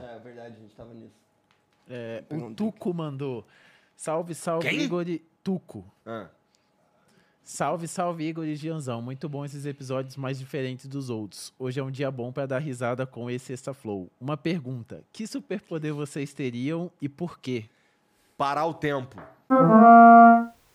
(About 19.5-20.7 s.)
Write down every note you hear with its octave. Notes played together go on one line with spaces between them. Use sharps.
C4
E3
A3
A#3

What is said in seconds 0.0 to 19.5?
É verdade, a gente tava nisso. É, o. Tuco mandou. Salve, salve, Quem? Igor e- Tuco. Ah. Salve, salve, Igor e Gianzão. Muito bom esses episódios mais diferentes dos outros. Hoje é um dia bom para dar risada com esse Extra Flow. Uma pergunta: que superpoder vocês teriam e por quê? parar o tempo.